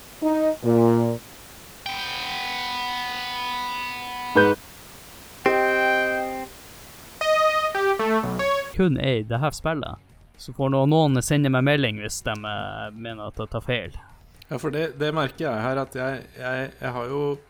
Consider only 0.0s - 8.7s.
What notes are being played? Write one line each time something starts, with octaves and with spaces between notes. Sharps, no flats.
D#4
A#2
B3 G5
G#2 B4 G6
C4 G4 D#5 G5
D#5
G4
A3
B1
C#5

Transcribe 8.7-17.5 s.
kun er i det her spillet. Så får noen sende meg melding hvis de eh, mener at jeg tar feil. Ja, for det, det merker jeg her, at jeg, jeg, jeg har jo